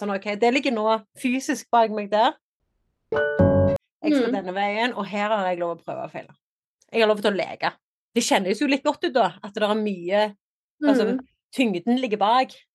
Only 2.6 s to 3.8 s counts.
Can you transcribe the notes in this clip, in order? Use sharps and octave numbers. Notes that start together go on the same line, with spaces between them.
A4 D5 F#6
G1 F#2 C#5